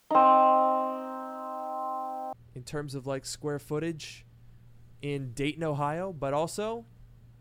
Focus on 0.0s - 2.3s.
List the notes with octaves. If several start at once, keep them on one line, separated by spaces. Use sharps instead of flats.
C4 D#4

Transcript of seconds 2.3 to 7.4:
in terms of like square footage in Dayton, Ohio, but also